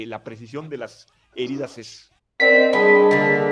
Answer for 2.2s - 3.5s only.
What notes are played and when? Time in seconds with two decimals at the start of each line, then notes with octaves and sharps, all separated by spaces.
2.40 C4 A#4 D5 D#5 B6
2.73 G3 G#3 D4 D#5 B5
3.11 D3 A#3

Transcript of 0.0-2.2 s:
la precisión de las heridas es